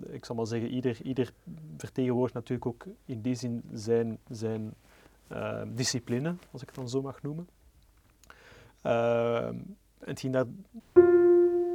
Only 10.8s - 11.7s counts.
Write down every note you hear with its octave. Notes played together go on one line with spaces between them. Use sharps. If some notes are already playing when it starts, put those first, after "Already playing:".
F4